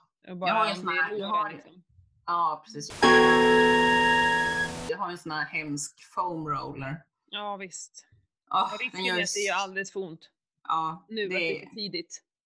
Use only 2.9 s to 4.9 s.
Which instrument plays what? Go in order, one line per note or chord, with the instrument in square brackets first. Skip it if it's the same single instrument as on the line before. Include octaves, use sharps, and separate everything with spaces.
[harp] E2 C5 G5 [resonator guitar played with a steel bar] F#4 A4 G#5 [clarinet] A#5 [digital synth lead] G#6